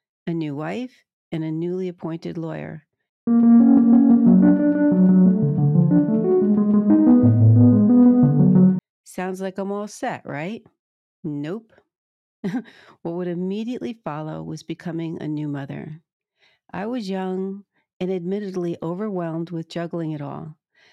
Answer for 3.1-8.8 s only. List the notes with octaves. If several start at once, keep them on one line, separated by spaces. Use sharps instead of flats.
A#3
A#3
C#4
A#3
C#4
A#3
F#3
D4
D4
D4
F#3
F#3
A3
D3
D3
F3
D4
A3
F#4
G#3
G#3
G#3
D#4
B3
A2
A2
B3
G#3
B3
B3
D3
F#3
F#3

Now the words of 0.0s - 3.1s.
a new wife and a newly appointed lawyer.